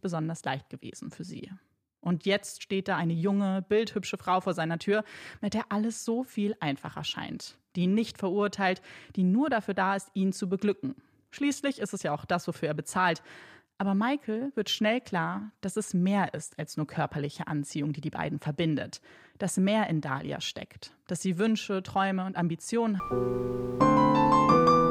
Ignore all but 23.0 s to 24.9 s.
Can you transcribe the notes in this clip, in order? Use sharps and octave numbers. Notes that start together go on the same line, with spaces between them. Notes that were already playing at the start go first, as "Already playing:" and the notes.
Already playing: D6
B2 G3 B3
D3 A3 C4 C6
B5
A5
C6
E3 B3 D6
D6